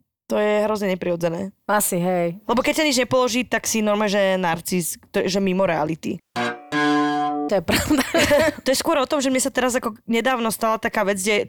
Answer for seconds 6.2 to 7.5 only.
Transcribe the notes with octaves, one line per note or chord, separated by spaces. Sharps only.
A#2
D3